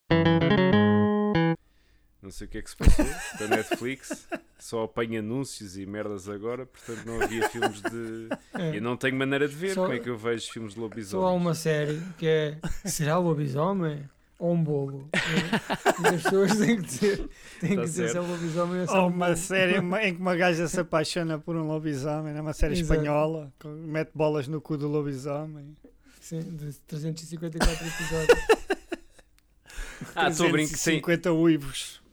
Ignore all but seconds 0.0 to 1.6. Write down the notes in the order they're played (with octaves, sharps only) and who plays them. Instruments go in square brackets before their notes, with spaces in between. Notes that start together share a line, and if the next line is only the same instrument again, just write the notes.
[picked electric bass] F#2 E3
E3
C#3 E3
G#3
F#3
G#2 G#3
E3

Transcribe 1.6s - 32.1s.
Não sei o que é que se passou da Netflix. Só apanho anúncios e merdas agora, portanto não havia filmes de. É. Eu não tenho maneira de ver Só- como é que eu vejo filmes de Só há uma série que é Será lobisomem? ou um bolo. é? E as pessoas têm que dizer, têm Tá que dizer se é um lobisomem ou se é Ou um uma série em que uma gaja se apaixona por um lobisomem, é uma série Exato. espanhola, que mete bolas no cu do lobisomem. Sim, de 354 episódios. Ah, estou a brincar. Tem, 50 uivos.